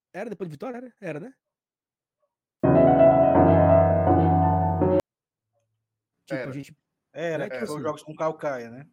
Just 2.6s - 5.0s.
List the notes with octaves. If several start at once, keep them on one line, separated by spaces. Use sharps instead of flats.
E2 C#3 F#3 D#5
E5
F#5
E5
E5
D#5
F#2 E3 F#5
E5
D#5
E5
F#2 E3 F#5
A5
D#3 F#3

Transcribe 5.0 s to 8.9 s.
Tipo, era. a gente. Era, né? tipo, assim, jogos com Calcaia, né?